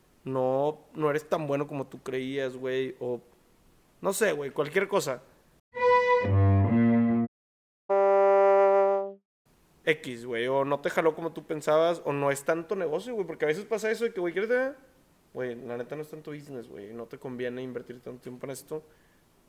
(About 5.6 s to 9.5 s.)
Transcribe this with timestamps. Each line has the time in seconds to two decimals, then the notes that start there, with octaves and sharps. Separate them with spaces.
5.78 B4
6.27 G2
6.68 A#2
7.90 G3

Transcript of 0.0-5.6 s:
no no eres tan bueno como tú creías, güey, o no sé, güey, cualquier cosa.